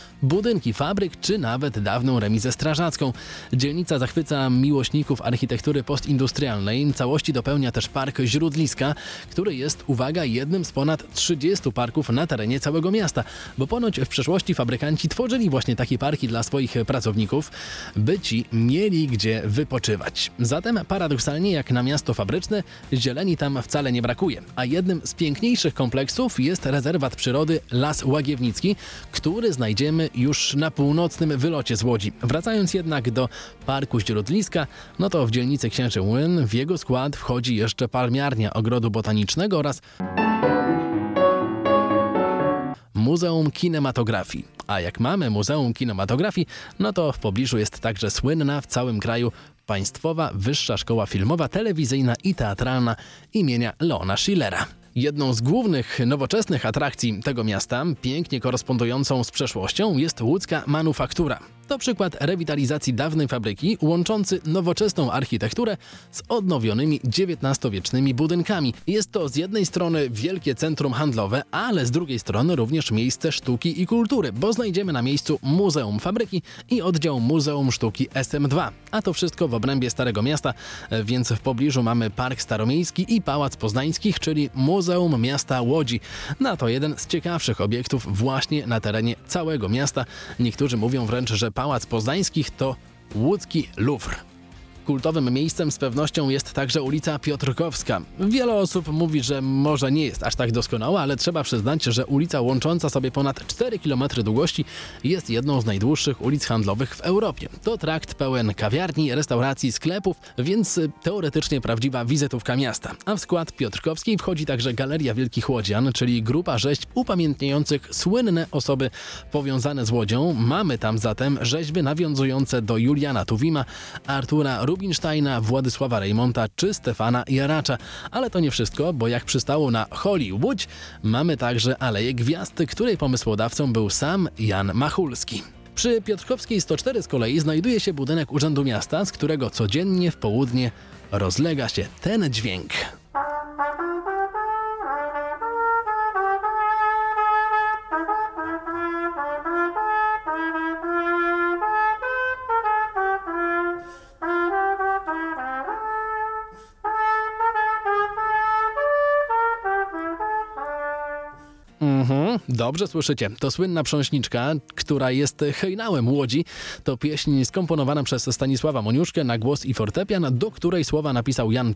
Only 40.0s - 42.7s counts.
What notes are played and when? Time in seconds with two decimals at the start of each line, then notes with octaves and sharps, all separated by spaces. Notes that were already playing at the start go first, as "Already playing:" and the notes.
Already playing: F#2
40.17 A3 A5
40.42 D3 B4
40.67 E3
40.92 G#2
41.16 F#3 C#5
41.41 A2
41.65 G#3 C#5
41.90 G#2 C#5
42.15 F#3 A4
42.39 D3 C#5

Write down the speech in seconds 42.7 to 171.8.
Muzeum Kinematografii. A jak mamy Muzeum Kinematografii, no to w pobliżu jest także słynna w całym kraju Państwowa Wyższa Szkoła Filmowa, Telewizyjna i Teatralna imienia Leona Schillera. Jedną z głównych nowoczesnych atrakcji tego miasta, pięknie korespondującą z przeszłością, jest łódzka manufaktura. To przykład rewitalizacji dawnej fabryki, łączący nowoczesną architekturę z odnowionymi XIX-wiecznymi budynkami. Jest to z jednej strony wielkie centrum handlowe, ale z drugiej strony również miejsce sztuki i kultury, bo znajdziemy na miejscu Muzeum Fabryki i oddział Muzeum Sztuki SM2. A to wszystko w obrębie Starego Miasta, więc w pobliżu mamy Park Staromiejski i Pałac Poznańskich, czyli Muzeum Miasta Łodzi. No to jeden z ciekawszych obiektów właśnie na terenie całego miasta. Niektórzy mówią wręcz, że Pałac Poznańskich to łódzki Louvre. Kultowym miejscem z pewnością jest także ulica Piotrkowska. Wiele osób mówi, że może nie jest aż tak doskonała, ale trzeba przyznać, że ulica łącząca sobie ponad 4 km długości jest jedną z najdłuższych ulic handlowych w Europie. To trakt pełen kawiarni, restauracji, sklepów, więc teoretycznie prawdziwa wizytówka miasta. A w skład Piotrkowskiej wchodzi także Galeria Wielkich Łodzian, czyli grupa rzeźb upamiętniających słynne osoby powiązane z Łodzią. Mamy tam zatem rzeźby nawiązujące do Juliana Tuwima, Artura Rubinsteina, Władysława Rejmonta czy Stefana Jaracza. Ale to nie wszystko, bo jak przystało na Hollywood, mamy także Aleję Gwiazd, której pomysłodawcą był sam Jan Machulski. Przy Piotrkowskiej 104 z kolei znajduje się budynek Urzędu Miasta, z którego codziennie w południe rozlega się ten dźwięk. Mhm, dobrze słyszycie. To słynna prząśniczka, która jest hejnałem Łodzi. To pieśń skomponowana przez Stanisława Moniuszkę na głos i fortepian, do której słowa napisał Jan